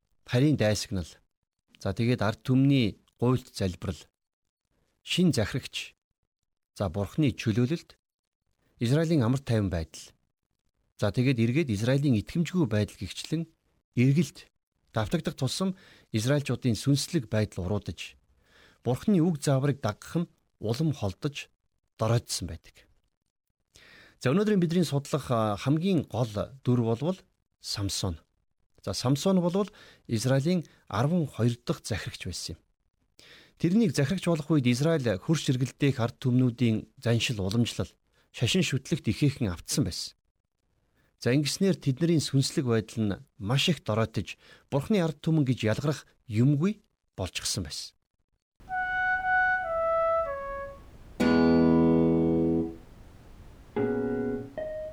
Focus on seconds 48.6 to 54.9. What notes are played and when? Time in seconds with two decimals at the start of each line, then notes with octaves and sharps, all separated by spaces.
48.70 F#5
49.21 F#5
49.64 E5
50.27 C#5
51.20 E2 E3 G#3 B3
53.76 A#2 B3 C#4 F#4 G#4
54.58 D#5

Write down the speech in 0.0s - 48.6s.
харийн дайсагнал. За тэгээд ард түмний гуйлт залбирал, шин захирагч, За бурхны чөлөөлөлт Израилийн амар тайван байдал. За тэгээд эргээд Израилийн итгэмжгүй байдал гихчлэн эргэлт давтагдах тусам Израильчуудын сүнслэг байдал уруудаж бурхны үг зааврыг дагах нь улам холдож дороодсон байдаг. За өнөөдрийн бидний судлах хамгийн гол дүр болвол Самсон. За Самсон болвол Израилийн 12 дахь захирагч байсан юм. Тэрнийг захирагч болох үед Израиль хөрш эргэлдээх ард түмнүүдийн заншил уламжлал, шашин шүтлэгт ихээхэн автсан байсан. За ингэснээр тэдний сүнслэг байдал нь маш их дороотож Бурхны ард түмэн гэж ялгарах юмгүй болчихсон байсан.